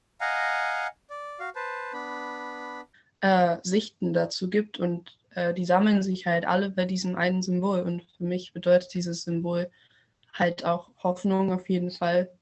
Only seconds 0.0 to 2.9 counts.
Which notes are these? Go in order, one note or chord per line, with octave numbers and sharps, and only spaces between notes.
D#5 F5 F#5 G#5 A#5
D5
F#4 F5
B4 C5 A5
B3 D4 B5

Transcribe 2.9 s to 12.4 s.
äh, Sichten dazu gibt und äh, die sammeln sich halt alle bei diesem einen Symbol. Und für mich bedeutet dieses Symbol halt auch Hoffnung auf jeden Fall.